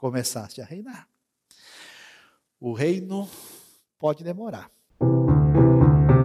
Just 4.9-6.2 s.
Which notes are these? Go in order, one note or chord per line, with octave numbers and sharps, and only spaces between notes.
C3 E3
D2
C3 E3
D2
C3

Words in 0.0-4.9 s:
começaste a reinar. O reino pode demorar.